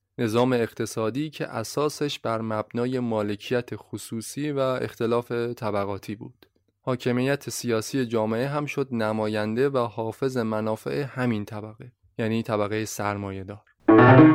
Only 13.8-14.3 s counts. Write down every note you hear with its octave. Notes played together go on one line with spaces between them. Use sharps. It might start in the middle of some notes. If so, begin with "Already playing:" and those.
A2
B2
C3
D#3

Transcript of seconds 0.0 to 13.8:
نظام اقتصادی که اساسش بر مبنای مالکیت خصوصی و اختلاف طبقاتی بود. حاکمیت سیاسی جامعه هم شد نماینده و حافظ منافع همین طبقه یعنی طبقه سرمایهدار.